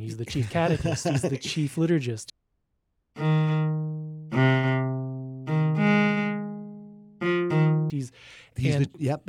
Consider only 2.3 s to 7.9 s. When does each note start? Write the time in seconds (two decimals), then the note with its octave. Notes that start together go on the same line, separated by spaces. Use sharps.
3.17 D#3
4.33 C3
5.47 D#3
5.77 G#3
7.21 F3
7.51 D#3